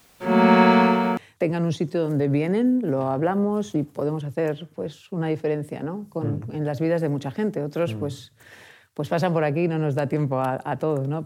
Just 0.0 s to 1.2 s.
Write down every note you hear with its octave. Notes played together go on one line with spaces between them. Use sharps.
F#3 A3 A#3